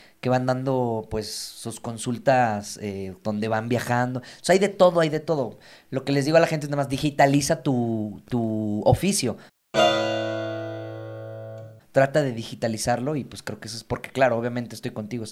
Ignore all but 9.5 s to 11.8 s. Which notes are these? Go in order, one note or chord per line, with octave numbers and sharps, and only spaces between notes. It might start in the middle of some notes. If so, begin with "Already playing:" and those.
A2 B4 D#5 F5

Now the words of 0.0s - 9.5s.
que van dando, pues, sus consultas eh, donde van viajando. O sea, hay de todo, hay de todo. Lo que les digo a la gente es nada más, digitaliza tu, tu oficio.